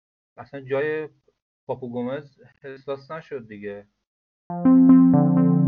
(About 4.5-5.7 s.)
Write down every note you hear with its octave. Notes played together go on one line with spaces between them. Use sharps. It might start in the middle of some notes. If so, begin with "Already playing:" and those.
Already playing: F3
C4
C4
D3
C4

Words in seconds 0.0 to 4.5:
اصلا جای پاپو گومز احساس نشد دیگه.